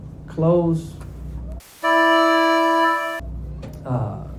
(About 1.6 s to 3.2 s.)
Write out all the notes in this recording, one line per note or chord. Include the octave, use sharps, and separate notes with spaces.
E4 D5